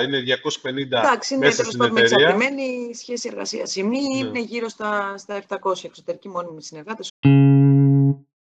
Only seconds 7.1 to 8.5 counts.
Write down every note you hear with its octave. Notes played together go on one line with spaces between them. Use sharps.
C#3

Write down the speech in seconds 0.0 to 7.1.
Είναι 250 Εντάξει, είναι μέσα στην εταιρεία. με σχέση εργασίας. Η μία ναι. είναι γύρω στα, στα 700 εξωτερικοί μόνιμοι συνεργάτες,